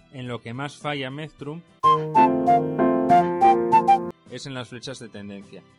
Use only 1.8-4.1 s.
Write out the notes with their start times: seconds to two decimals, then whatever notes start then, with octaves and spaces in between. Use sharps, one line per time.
1.84 D#3 C6
2.15 A3 C4 F4 A5
2.47 D#3 F5
2.78 A3 C4 F4
3.10 F3 F5
3.41 A#3 F4 G5
3.72 F3 A5
3.88 G5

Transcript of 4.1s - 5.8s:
es en las flechas de tendencia,